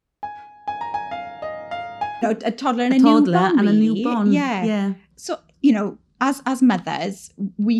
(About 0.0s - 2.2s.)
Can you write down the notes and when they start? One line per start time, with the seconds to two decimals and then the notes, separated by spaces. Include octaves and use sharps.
0.23 G#5
0.68 G#5
0.81 A#5
0.94 G#5
1.11 F5
1.42 D#5
1.71 F5
2.01 G#5